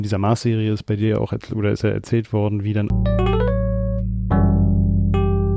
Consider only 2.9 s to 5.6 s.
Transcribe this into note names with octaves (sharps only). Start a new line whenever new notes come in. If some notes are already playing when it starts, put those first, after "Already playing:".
Already playing: A1 A2 F#3
D5
F#4
G4
A4
B4
C#5
G1 F#2 E3 G3
G4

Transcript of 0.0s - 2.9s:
dieser Mars-Serie ist bei dir auch, oder ist ja erzählt worden, wie dann